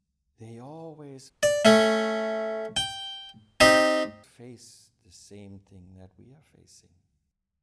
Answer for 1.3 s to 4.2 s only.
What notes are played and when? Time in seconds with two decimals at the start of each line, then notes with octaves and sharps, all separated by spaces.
1.43 D5
1.65 A3 C#4
2.77 G5
3.60 C4 D#4 G4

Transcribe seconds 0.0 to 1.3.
they always